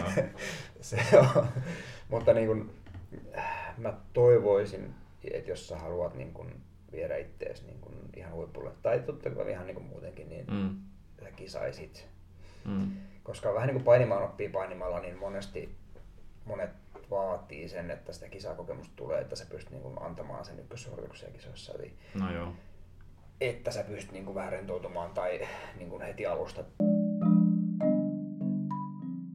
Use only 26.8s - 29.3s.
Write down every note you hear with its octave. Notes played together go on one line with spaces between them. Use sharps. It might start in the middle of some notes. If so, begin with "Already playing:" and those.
Already playing: F3 G#3 D4 D5
F3 G#3 D4
D3 G3 B3 D4 D#5
D3 G3 B3 D4
B5
F3 C4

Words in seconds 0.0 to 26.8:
se on. Mutta niin kuin, mä toivoisin, että jos sä haluat niin kuin, viedä ittees niin kuin ihan huipulle. Tai totta kai ihan niin kuin muutenkin, niin mm. sä kisaisit. Mm. Koska vähän niin kuin painimaan oppii painimalla, niin monesti monet vaatii sen, että sitä kisakokemusta tulee, että sä pystyt niin kuin antamaan sen ykkössuorituksia kisoissa. Eli no joo. Että sä pystyt niin kuin vähän rentoutumaan tai niin kuin heti alusta